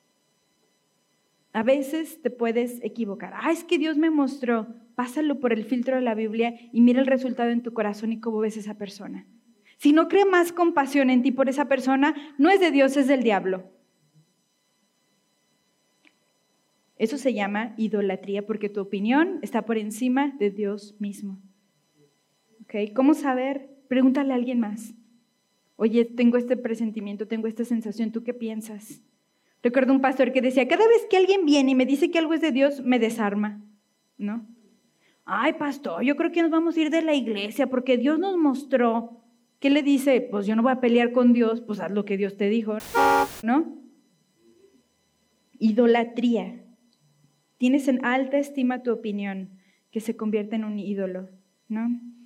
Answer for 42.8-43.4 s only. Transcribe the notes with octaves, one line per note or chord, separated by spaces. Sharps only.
C#4 G4 A#4